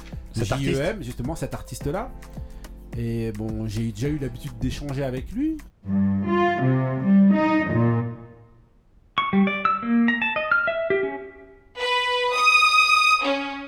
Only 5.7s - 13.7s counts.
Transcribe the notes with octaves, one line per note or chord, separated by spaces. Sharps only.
G2
F4
C3
G3
D#4
A#2
C#6
G3
D5
E6
A#3
A#5
A5
D#5
F6
E5
G4
C#4
B4
D#6
C#4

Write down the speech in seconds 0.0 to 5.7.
Cet ce JEM, justement, cet artiste-là. Et bon, j'ai déjà eu l'habitude d'échanger avec lui.